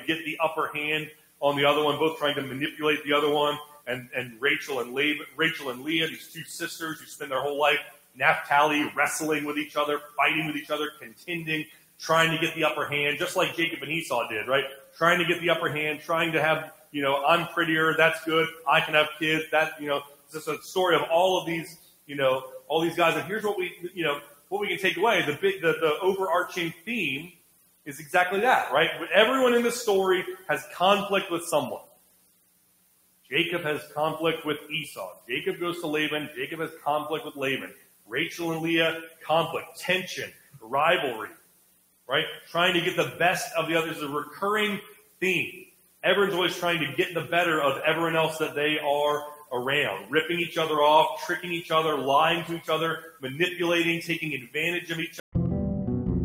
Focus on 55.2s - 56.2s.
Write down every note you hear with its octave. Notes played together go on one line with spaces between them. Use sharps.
F2 C3 E3 F3
D1 D#2 G3 B3
F#2 B2
B1 F2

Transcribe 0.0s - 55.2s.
get the upper hand on the other one, both trying to manipulate the other one. And, and Rachel and Laban, Rachel and Leah, these two sisters who spend their whole life Naphtali wrestling with each other, fighting with each other, contending, trying to get the upper hand, just like Jacob and Esau did, right? Trying to get the upper hand, trying to have, you know, I'm prettier, that's good, I can have kids, that, you know, it's just a story of all of these, you know, all these guys. And here's what we, you know, what we can take away, the big, the, the overarching theme is exactly that, right? Everyone in the story has conflict with someone. Jacob has conflict with Esau. Jacob goes to Laban. Jacob has conflict with Laban. Rachel and Leah, conflict, tension, rivalry, right? Trying to get the best of the others is a recurring theme. Everyone's always trying to get the better of everyone else that they are around, ripping each other off, tricking each other, lying to each other, manipulating, taking advantage of each